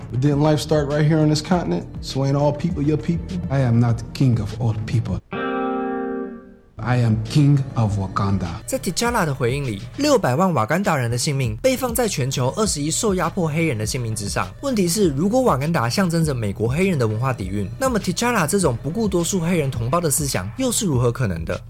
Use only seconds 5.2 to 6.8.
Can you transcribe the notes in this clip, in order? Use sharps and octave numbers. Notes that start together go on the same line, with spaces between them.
G3 A#3 C4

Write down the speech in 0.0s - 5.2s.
But didn't life start right here on this continent? So ain't all people your people? I am not king of all people.